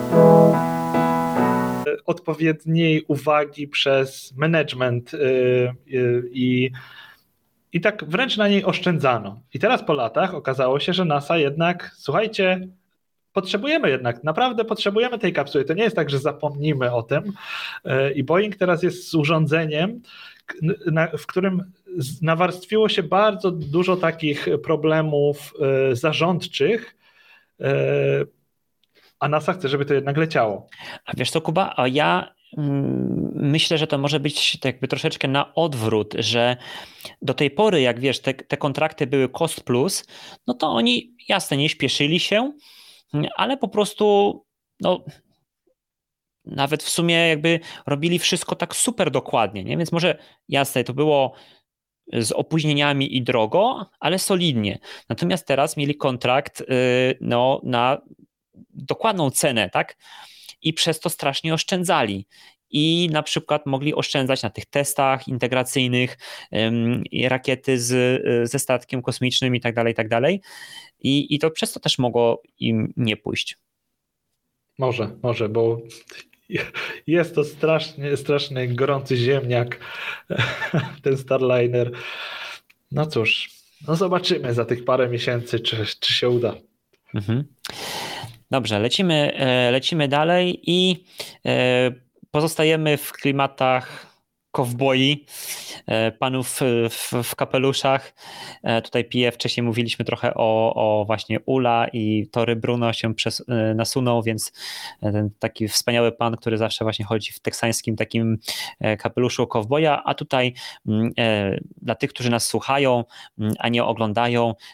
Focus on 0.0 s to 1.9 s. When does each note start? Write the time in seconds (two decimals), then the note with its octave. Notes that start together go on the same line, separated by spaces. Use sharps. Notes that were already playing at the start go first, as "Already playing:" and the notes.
Already playing: B2 A3 E4 B4
0.11 B2 E3 G#3 A3 E4 B4
0.53 E3 B3 E4
0.94 E3 B3 E4
1.36 B2 F#3 B3 F#4 A4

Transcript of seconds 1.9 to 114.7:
odpowiedniej uwagi przez management i i tak wręcz na niej oszczędzano. I teraz po latach okazało się, że NASA jednak, słuchajcie, potrzebujemy jednak, naprawdę potrzebujemy tej kapsuły. To nie jest tak, że zapomnimy o tym. E, I Boeing teraz jest z urządzeniem, w którym nawarstwiło się bardzo dużo takich problemów e, zarządczych, e, a NASA chce, żeby to jednak leciało. A wiesz co, Kuba, a ja Mm, myślę, że to może być tak jakby troszeczkę na odwrót, że do tej pory, jak wiesz, te, te kontrakty były cost plus, no to oni jasne nie śpieszyli się, ale po prostu no, nawet w sumie jakby robili wszystko tak super dokładnie, nie? Więc może jasne, to było z opóźnieniami i drogo, ale solidnie. Natomiast teraz mieli kontrakt y, no, na dokładną cenę, tak? i przez to strasznie oszczędzali. I na przykład mogli oszczędzać na tych testach integracyjnych, rakiety z, ze statkiem kosmicznym i tak dalej, i tak dalej. I, I to przez to też mogło im nie pójść. Może, może, bo jest to strasznie, straszny gorący ziemniak, ten Starliner. No cóż, no zobaczymy za tych parę miesięcy, czy, czy się uda. Mhm. Dobrze, lecimy, e, lecimy dalej i e, pozostajemy w klimatach kowboi, e, panów w, w, kapeluszach. Tutaj piję, wcześniej mówiliśmy trochę o, o właśnie Ula i Tory Bruno się przez, nasunął, więc ten taki wspaniały pan, który zawsze właśnie chodzi w teksańskim takim kapeluszu kowboja, a tutaj mm, dla tych, którzy nas słuchają, mm, a nie oglądają,